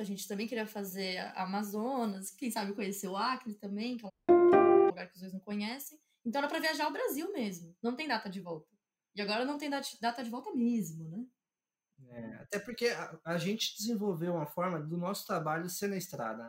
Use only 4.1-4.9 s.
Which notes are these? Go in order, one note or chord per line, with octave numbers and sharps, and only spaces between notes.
F4
G4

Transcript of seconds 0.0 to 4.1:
A gente também queria fazer Amazonas, quem sabe conhecer o Acre também, que é um